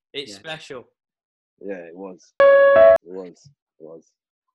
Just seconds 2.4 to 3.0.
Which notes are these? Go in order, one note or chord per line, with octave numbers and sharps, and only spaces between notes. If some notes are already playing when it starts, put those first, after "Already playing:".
Already playing: C#5
E5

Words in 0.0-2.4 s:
It's yeah. special. Yeah, it was.